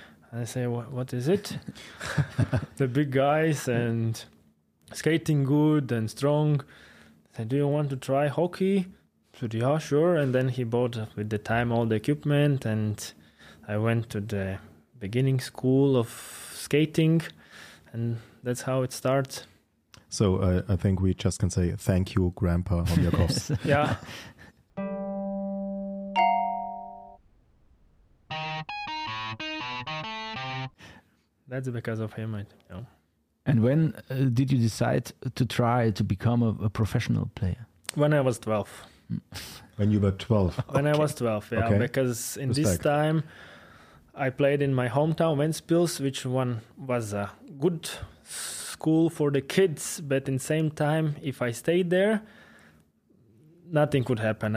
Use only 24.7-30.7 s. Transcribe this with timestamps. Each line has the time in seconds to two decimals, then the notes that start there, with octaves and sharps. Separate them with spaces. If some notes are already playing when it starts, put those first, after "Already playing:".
24.77 G3
26.16 F5 F#5 A#5
28.31 D#3
28.69 G#5
28.88 D#4
29.07 A2
29.40 D#4
29.61 B2
29.87 D#3
30.04 A3
30.36 C3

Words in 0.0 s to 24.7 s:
And I say, "What? Is it?" the big guys and skating good and strong. I said, "Do you want to try hockey?" I said, "Yeah, sure." And then he bought with the time all the equipment, and I went to the beginning school of skating, and that's how it starts. So uh, I think we just can say thank you, Grandpa Homjakovs. yeah,